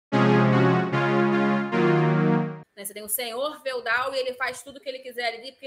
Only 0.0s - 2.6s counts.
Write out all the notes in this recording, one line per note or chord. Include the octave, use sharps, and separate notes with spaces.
C3 F3 G#3 C#4 G#4
F#4
C#3 G#3 C#4 F4
F4
D#3 F#3 A#3 F4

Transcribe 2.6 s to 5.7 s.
Né? Você tem um senhor feudal e ele faz tudo o que ele quiser ali, porque